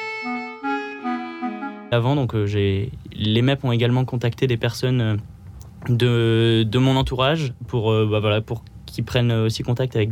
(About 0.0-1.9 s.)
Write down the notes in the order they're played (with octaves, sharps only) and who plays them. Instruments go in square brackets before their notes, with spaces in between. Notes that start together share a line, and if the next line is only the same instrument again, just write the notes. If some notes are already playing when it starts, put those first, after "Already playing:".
Already playing: [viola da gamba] A4
[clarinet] B3
[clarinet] C#4 [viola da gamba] G#4
[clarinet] B3 [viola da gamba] E4
[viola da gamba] G#3 [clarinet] B3
[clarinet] C#4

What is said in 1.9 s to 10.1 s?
avant, donc les MEP ont également contacté des personnes de, de mon entourage pour bah voilà pour qui prennent aussi contact avec